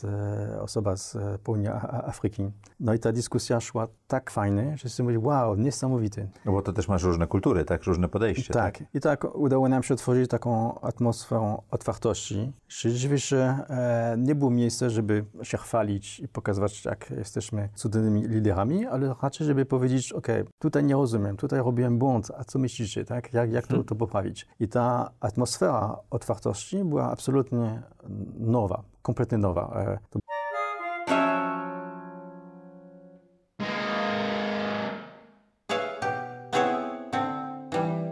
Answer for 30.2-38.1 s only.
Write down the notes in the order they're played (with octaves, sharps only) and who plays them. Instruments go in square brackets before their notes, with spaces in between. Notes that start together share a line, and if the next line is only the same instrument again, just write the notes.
[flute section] D5 A#5
G#4 F5 D#6 F6
F4 F5
[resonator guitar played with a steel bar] F3 F#3 C#4 C#5 E5
[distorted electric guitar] G#3 A#3
[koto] G#4 B4 C#5 E5 F5
B2 G4
B3 C4 E4 G#4 C#5 E5
D3 C4
E3 G3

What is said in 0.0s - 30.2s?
e, osoba z e, południa Afryki. No i ta dyskusja szła tak fajnie, że sobie mówię, wow, niesamowity. No bo to też masz różne kultury, tak? Różne podejście. Tak. I tak udało nam się otworzyć taką atmosferę otwartości. Rzeczywiście e, nie było miejsca, żeby się chwalić i pokazywać, jak jesteśmy cudownymi liderami, ale raczej, żeby powiedzieć, ok, tutaj nie rozumiem, tutaj robiłem błąd, a co myślicie, tak? Jak, jak to, to poprawić? I ta atmosfera otwartości była absolutnie nowa. Kompletnie nowa. E, To